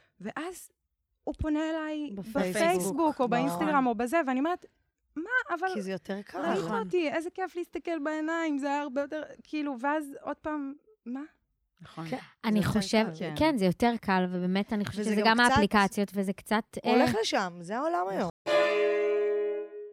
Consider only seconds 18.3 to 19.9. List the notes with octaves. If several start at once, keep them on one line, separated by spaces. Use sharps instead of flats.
G#3 E4 D5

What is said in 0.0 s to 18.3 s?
ואז הוא פונה אליי בפייסבוק. בפייסבוק או באינסטגרם או בזה, ואני אומרת, מה, אבל כי זה יותר קל. ראית נכון. אותי, איזה כיף להסתכל בעיניים, זה היה הרבה יותר, כאילו, ואז עוד פעם, מה? נכון. כן. אני חושבת, קל. כן, זה יותר קל, ובאמת אני חושבת שזה גם גם האפליקציות, וזה קצת... אה, הולך לשם, זה העולם היום.